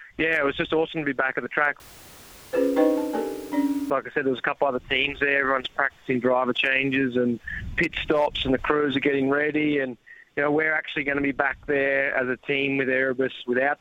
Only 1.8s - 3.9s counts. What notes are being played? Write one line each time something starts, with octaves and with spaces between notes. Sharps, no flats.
C#4 F4 G#4 B4 C5
D4 D#4 B4 C5 D#5 G5
A5
G4 A4 A#4 D5 G#5 A5
C#4 D4 D5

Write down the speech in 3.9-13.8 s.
Like I said, there was a couple other teams there. Everyone's practicing driver changes and pit stops, and the crews are getting ready. And you know, we're actually going to be back there as a team with Erebus without